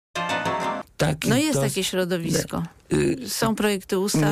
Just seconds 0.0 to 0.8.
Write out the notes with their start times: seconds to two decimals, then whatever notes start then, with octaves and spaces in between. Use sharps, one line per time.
0.15 F3 D4 F4 C5 D#5
0.29 A#2 D4 D#4 B4 F#5 A5
0.45 F#3 G#3 D#4 E4
0.60 G#3 A#3 C4 D4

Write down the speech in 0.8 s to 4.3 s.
Taki no jest takie środowisko. Y, Są projekty ustaw.